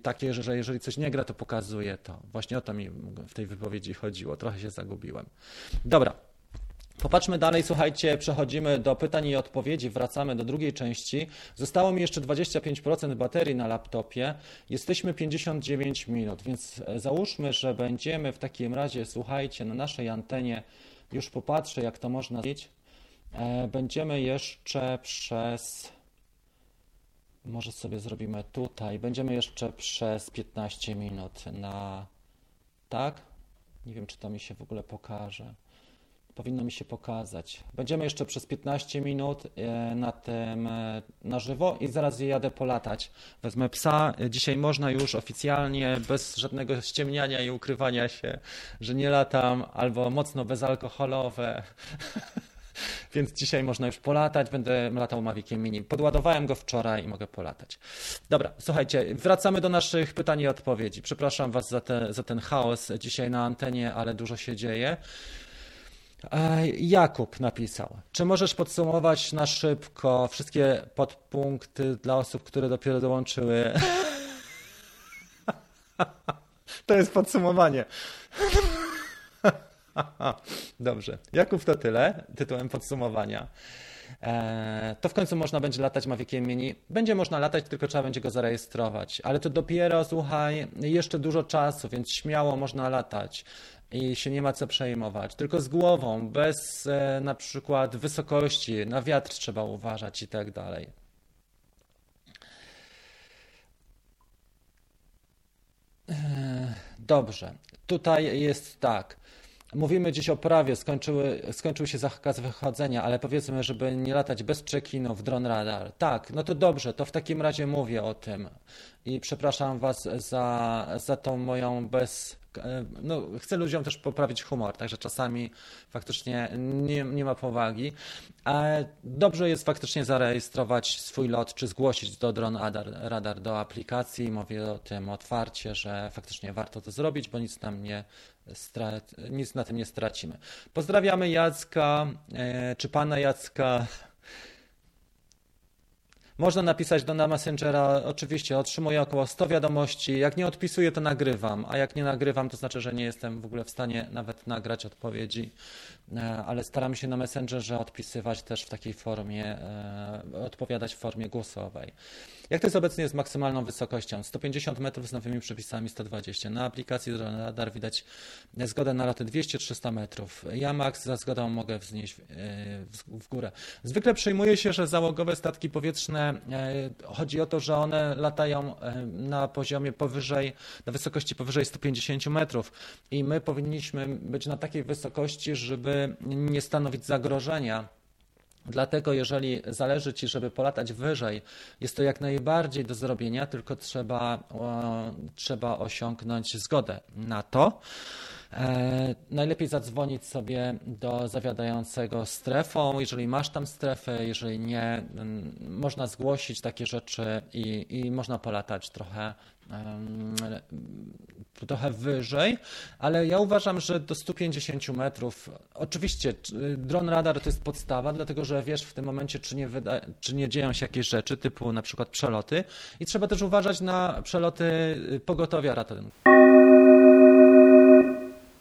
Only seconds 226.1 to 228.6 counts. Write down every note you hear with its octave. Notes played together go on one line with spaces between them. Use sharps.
C4 F#4 D#5